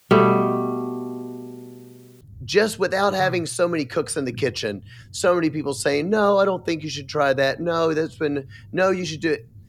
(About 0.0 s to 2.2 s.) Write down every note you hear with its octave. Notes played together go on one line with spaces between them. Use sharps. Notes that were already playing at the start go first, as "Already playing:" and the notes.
B2 G3 A3